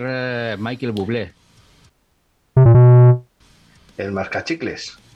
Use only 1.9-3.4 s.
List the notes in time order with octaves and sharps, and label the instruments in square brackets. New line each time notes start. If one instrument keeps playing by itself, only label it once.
[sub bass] C3
A#2
B2